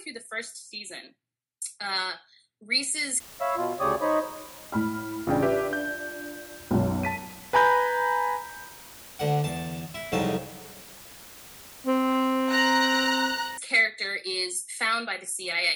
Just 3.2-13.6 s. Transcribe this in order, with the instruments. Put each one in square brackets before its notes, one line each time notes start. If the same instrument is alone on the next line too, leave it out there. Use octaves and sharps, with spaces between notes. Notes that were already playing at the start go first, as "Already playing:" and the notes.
[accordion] C#5 E5 F5 B5 E6
B2 F4
D2 C#3 G4 C#5 D5 D#6
D#4 C5 C#5 D#5 B5
[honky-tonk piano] A2 B5 F6
[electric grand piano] A1 C#3 G5 [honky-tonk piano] D4 F4
[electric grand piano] G4 B4 E5
G6
[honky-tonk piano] B1 F#2
[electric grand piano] A5 B6 D#7
B4 G#5 A#5 B5 G6
[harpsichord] D2 D3 F#5
E2 A5
E4
C2 F2 C#3 F#3 D#4 A4
[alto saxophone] C4
[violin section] A#5 F#6